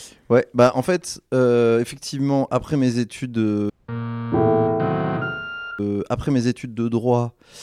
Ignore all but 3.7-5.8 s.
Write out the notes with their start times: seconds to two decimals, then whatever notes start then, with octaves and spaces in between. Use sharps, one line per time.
3.88 A#2
4.32 E2 A2
4.80 C3 D#3 F#3
5.22 F6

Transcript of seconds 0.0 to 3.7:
Ouais, bah en fait, euh, effectivement, après mes études,